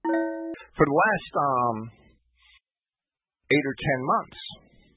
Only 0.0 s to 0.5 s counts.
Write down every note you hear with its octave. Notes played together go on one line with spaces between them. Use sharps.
E4 C#5 E5